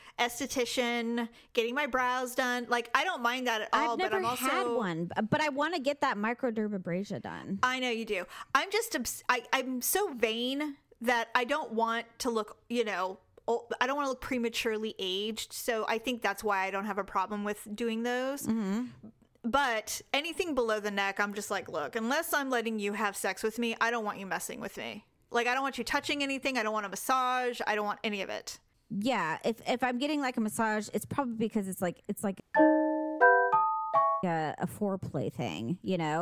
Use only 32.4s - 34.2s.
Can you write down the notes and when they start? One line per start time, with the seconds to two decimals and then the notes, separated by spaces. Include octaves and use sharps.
32.54 D#4 C#5 D#5 A5 A6
33.20 G4 B4 F5 F#5 B5 G6
33.52 A5 D#6
33.94 E5 G#5 C#6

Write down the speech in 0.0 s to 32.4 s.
esthetician, getting my brows done. Like I don't mind that at all. I've never but I'm also had one, but I want to get that microdermabrasion done. I know you do. I'm just obs- I, I'm so vain that I don't want to look. You know. I don't want to look prematurely aged, so I think that's why I don't have a problem with doing those. Mm-hmm. But anything below the neck, I'm just like, look, unless I'm letting you have sex with me, I don't want you messing with me. Like, I don't want you touching anything. I don't want a massage. I don't want any of it. Yeah, if if I'm getting like a massage, it's probably because it's like it's like